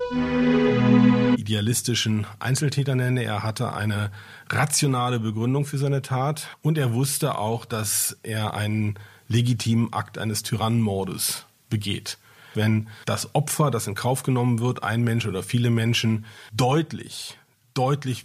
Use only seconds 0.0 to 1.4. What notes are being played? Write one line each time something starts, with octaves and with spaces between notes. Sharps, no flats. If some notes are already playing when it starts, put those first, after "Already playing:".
Already playing: B4
D#2 D#3 B3
G#4
B2 G#3 B3 B4